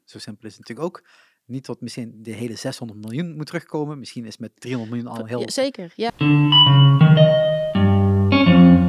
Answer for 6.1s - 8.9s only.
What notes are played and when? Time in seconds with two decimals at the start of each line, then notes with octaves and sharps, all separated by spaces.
6.21 D3
6.52 B5
6.66 C#3
7.01 D#3
7.17 D#5
7.75 G2
8.32 C#4
8.46 F2